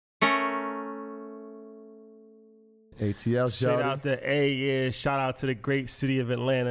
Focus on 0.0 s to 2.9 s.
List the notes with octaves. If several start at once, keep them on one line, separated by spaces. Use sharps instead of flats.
A3 C#4 A#4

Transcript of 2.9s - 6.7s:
ATL Shout shout out to A yeah, shout out to the great city of Atlanta.